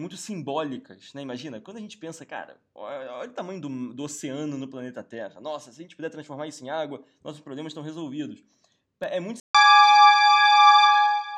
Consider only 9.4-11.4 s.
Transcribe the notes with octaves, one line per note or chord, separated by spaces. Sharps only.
G#5 D6